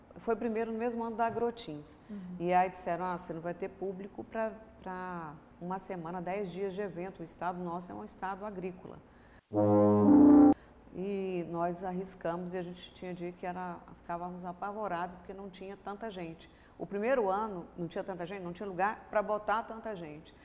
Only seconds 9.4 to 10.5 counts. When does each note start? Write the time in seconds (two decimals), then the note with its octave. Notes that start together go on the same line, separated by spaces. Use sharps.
9.53 G#2
10.04 F2 C4 D4